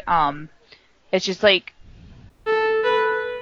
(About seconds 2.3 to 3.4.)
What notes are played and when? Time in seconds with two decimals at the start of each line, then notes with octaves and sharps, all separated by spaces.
2.47 A4
2.84 B4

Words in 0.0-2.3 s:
Um, it's just like